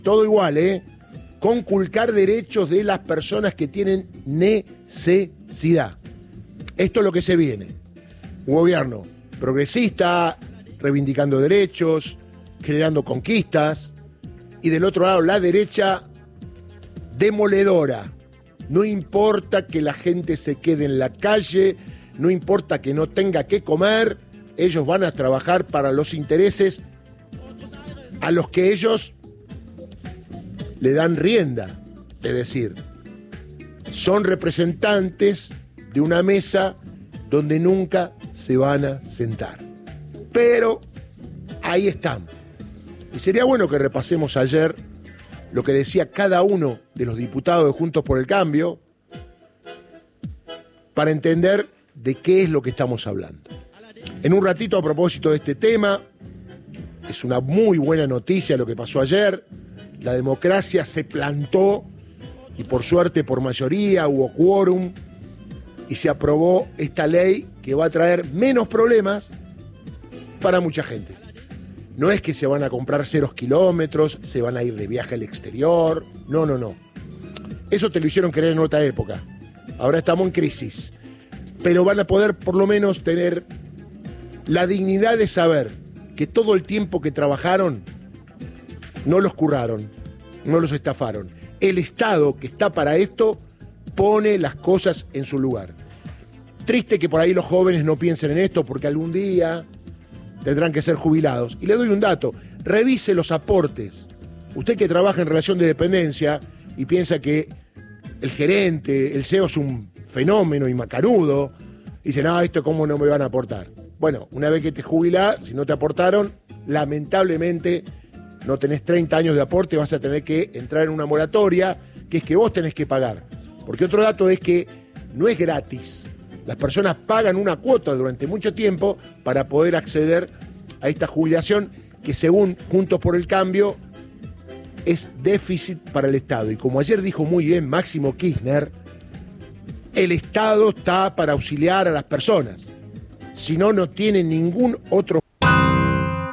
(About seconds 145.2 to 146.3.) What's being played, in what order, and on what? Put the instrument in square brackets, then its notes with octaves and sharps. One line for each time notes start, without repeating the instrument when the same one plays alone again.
[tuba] C2 [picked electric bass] F#2 D3 E3 [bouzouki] C4 [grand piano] B5 D#6 F#6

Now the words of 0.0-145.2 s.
todo igual, ¿eh? Conculcar derechos de las personas que tienen necesidad. Esto es lo que se viene. Un gobierno progresista, reivindicando derechos, generando conquistas, y del otro lado la derecha demoledora. No importa que la gente se quede en la calle, no importa que no tenga que comer, ellos van a trabajar para los intereses a los que ellos le dan rienda. Es decir, son representantes de una mesa donde nunca se van a sentar. Pero ahí están. Y sería bueno que repasemos ayer lo que decía cada uno de los diputados de Juntos por el Cambio para entender de qué es lo que estamos hablando. En un ratito a propósito de este tema, es una muy buena noticia lo que pasó ayer, la democracia se plantó y por suerte por mayoría hubo quórum y se aprobó esta ley que va a traer menos problemas para mucha gente. No es que se van a comprar ceros kilómetros, se van a ir de viaje al exterior, no, no, no. Eso te lo hicieron creer en otra época. Ahora estamos en crisis. Pero van a poder por lo menos tener la dignidad de saber que todo el tiempo que trabajaron no los curraron, no los estafaron. El Estado que está para esto pone las cosas en su lugar. Triste que por ahí los jóvenes no piensen en esto porque algún día tendrán que ser jubilados. Y le doy un dato, revise los aportes. Usted que trabaja en relación de dependencia y piensa que el gerente, el CEO es un fenómeno y macanudo, dice, no, esto cómo no me van a aportar. Bueno, una vez que te jubilás, si no te aportaron, lamentablemente no tenés 30 años de aporte, vas a tener que entrar en una moratoria, que es que vos tenés que pagar. Porque otro dato es que no es gratis. Las personas pagan una cuota durante mucho tiempo para poder acceder a esta jubilación que según Juntos por el Cambio es déficit para el Estado. Y como ayer dijo muy bien Máximo Kirchner, el Estado está para auxiliar a las personas. Si no, no tiene ningún otro